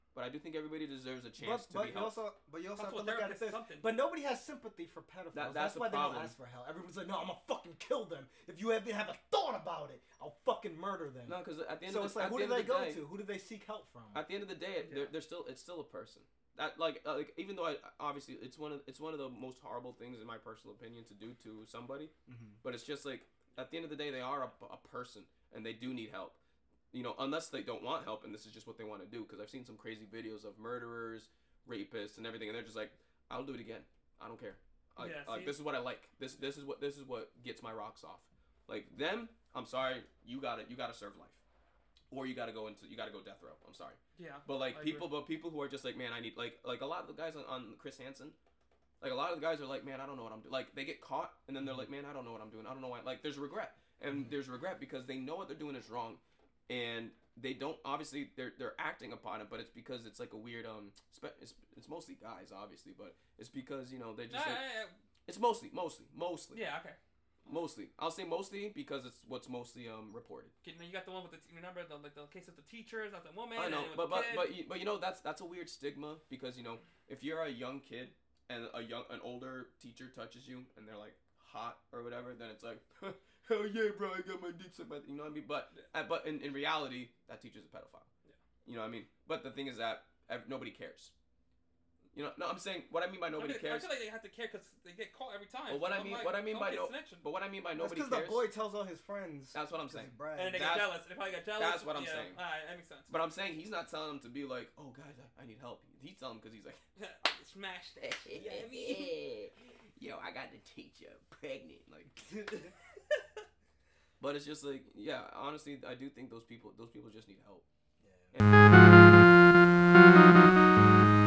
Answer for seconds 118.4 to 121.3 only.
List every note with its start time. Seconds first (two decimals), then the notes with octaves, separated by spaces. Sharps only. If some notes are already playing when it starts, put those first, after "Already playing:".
Already playing: G#2
118.53 G#4
118.72 F3 F#4
118.93 F4
119.13 F3
119.55 F3
119.94 F#3 F4
120.15 D#4
120.35 F#3 D#4
120.56 D#4
120.77 G#2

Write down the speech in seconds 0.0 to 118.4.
Everybody, but I do think everybody deserves a chance But, to but be you helped. also, but you also Talk have to to look at it. this. something. But nobody has sympathy for pedophiles. That- that's that's the why they problem. don't ask for help. Everyone's like, "No, I'm gonna fucking kill them. If you even have a thought about it, I'll fucking murder them." no, because at the end so of it's the, like, who the do they the go day, to? Who do they seek help from? At the end of the day, they're, they're still, it's still a person. That like, uh, like even though I obviously it's one of it's one of the most horrible things in my personal opinion to do to somebody, Mm-hmm. but it's just like at the end of the day they are a, a person and they do need help. You know, unless they don't want help and this is just what they want to do. Because I've seen some crazy videos of murderers, rapists, and everything, and they're just like, "I'll do it again. I don't care. Like, Yeah, like this is what I like. This this is what this is what gets my rocks off. Like them, I'm sorry, you got to You got to serve life, or you got to go into you got to go death row. I'm sorry. Yeah. But like I agree. people, but people who are just like, man, I need like like a lot of the guys on, on Chris Hansen, like a lot of the guys are like, man, I don't know what I'm doing. Like they get caught and then they're like, man, I don't know what I'm doing. I don't know why. Like there's regret and mm-hmm. there's regret because they know what they're doing is wrong, and they don't obviously they're they're acting upon it, but it's because it's like a weird um spe- it's it's mostly guys obviously, but it's because you know they just Yeah, like, it's mostly mostly mostly yeah, okay. mostly I'll say mostly because it's what's mostly um reported. Okay, Then you got the one with the remember the like the case of the teachers, not the woman. I know, but but but you, but you know that's that's a weird stigma because you know if you're a young kid and a young an older teacher touches you and they're like hot or whatever, then it's like hell yeah, bro, I got my dick sucked by the-" you know what I mean. But uh, but in, in reality, that teacher's a pedophile. Yeah. You know what I mean. But the thing is that ev- nobody cares. You know, no, I'm saying what I mean by nobody I, mean, cares. I feel like they have to care because they get caught every time. But what So I mean, like, what I mean by get no, snitching. but what I mean by That's nobody because the boy tells all his friends. That's what I'm saying. brags. and then they get That's- jealous. They probably get jealous. that's what I'm yeah. saying. Alright, that makes sense. But I'm saying he's not telling them to be like, oh guys, I, I need help. He's telling them because he's like. Smash that shit. Yeah, me. Yo, I got the teacher pregnant. Like, but it's just like, yeah. Honestly, I do think those people, those people just need help. Yeah.